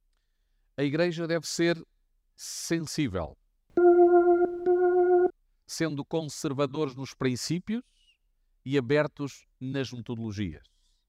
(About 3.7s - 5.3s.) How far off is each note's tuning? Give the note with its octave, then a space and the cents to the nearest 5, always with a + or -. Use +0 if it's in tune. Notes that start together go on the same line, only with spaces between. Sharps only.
F4 +5
F4 +45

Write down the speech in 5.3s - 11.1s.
sendo conservadores nos princípios e abertos nas metodologias.